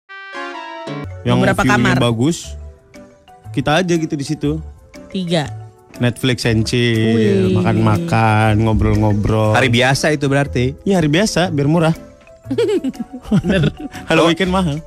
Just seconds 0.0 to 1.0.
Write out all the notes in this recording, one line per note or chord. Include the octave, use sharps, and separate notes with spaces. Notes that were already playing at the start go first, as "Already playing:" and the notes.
G4
C#4 F4 C#5
E4 A#5
D3 G#3 C#4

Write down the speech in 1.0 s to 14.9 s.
Yang Beberapa view-nya kamar? bagus. Kita aja gitu di situ. Tiga. Netflix and chill, makan-makan, ngobrol-ngobrol. Hari biasa itu berarti. Ya hari biasa, biar murah. Kalau weekend mahal.